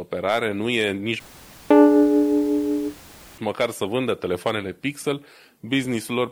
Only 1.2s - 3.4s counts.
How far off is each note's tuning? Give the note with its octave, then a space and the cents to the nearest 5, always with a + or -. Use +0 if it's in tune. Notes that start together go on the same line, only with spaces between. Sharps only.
D4 +0 G#4 +20